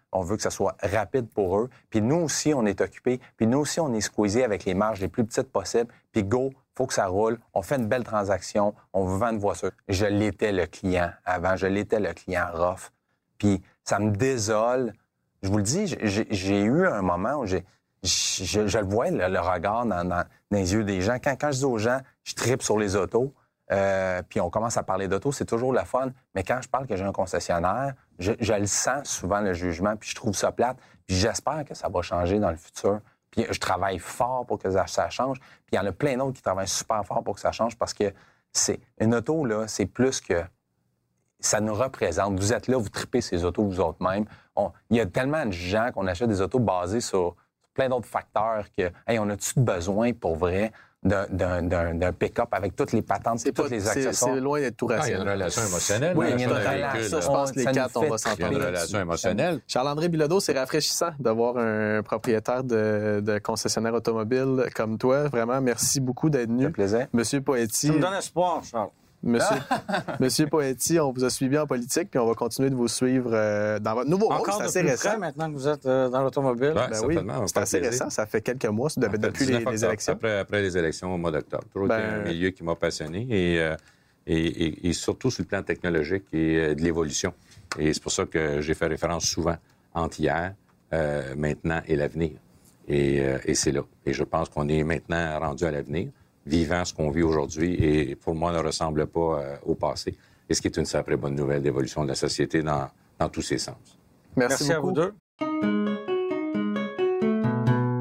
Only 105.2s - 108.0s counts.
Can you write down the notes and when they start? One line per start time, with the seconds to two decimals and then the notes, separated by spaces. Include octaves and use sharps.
105.41 D#4
105.63 G#3
105.87 C#5
106.08 F#4
106.31 D#4
106.54 G#3
106.76 C#5
106.99 F#4
107.22 A3
107.44 B2
107.67 B2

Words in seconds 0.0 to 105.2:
On veut que ça soit rapide pour eux. Puis nous aussi, on est occupés. Puis nous aussi, on est squeezé avec les marges les plus petites possibles. Puis go, faut que ça roule. On fait une belle transaction. On veut vendre voiture. Je l'étais le client avant. Je l'étais le client rough. Puis ça me désole. Je vous le dis, j'ai eu un moment où j'ai je, je, le vois, le, regard dans, dans, les yeux des gens. Quand, quand je dis aux gens, je tripe sur les autos, euh, puis on commence à parler d'auto, c'est toujours la fun. Mais quand je parle que j'ai un concessionnaire, je, le sens souvent le jugement, puis je trouve ça plate. Puis j'espère que ça va changer dans le futur. Puis je travaille fort pour que ça, change. Puis il y en a plein d'autres qui travaillent super fort pour que ça change parce que c'est une auto là, c'est plus que ça nous représente. Vous êtes là, vous tripez ces autos vous autres même. Il y a tellement de gens qu'on achète des autos basées sur, plein d'autres facteurs que, hey, on a-tu besoin pour vrai? D'un pick-up avec toutes les patentes et tous les accessoires. C'est loin d'être tout rationnel. Ah, il y a une relation émotionnelle. Oui, il y a une relation. je pense que les quatre, on va s'entendre. Il y a une relation émotionnelle. Charles-André Bilodeau, c'est rafraîchissant d'avoir un propriétaire de, de, concessionnaire automobile comme toi. Vraiment, merci beaucoup d'être venu. plaisir. Monsieur Poetti. Ça me donne espoir, Charles. Monsieur, Monsieur Poetti, on vous a suivi en politique, puis on va continuer de vous suivre euh, dans votre nouveau rôle. C'est assez récent. maintenant que vous êtes euh, dans l'automobile. ben oui, c'est assez récent. Ça fait quelques mois, depuis les, élections. Après, après, les élections au mois d'octobre. Toujours ben, un milieu qui m'a passionné euh, et, et, et, surtout sur le plan technologique et de l'évolution. Et c'est pour ça que j'ai fait référence souvent entre hier, maintenant et l'avenir. Et, et c'est là. Et je pense qu'on est maintenant rendu à l'avenir. Vivant ce qu'on vit aujourd'hui et pour moi ne ressemble pas euh, au passé. Et ce qui est une sacrée bonne nouvelle d'évolution de la société dans, dans tous ses sens. Merci, Merci à vous deux.